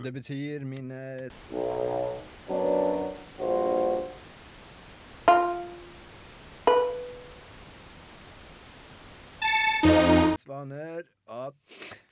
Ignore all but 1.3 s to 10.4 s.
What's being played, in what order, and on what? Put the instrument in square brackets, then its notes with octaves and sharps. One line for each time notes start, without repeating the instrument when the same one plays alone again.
[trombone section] B1
F#2 F#3 B3 D4
A#1 G2 A#2 F#4 C5
[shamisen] F4
B4
[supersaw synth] A5 C#7
F2 D#4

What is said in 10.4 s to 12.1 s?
svaner, at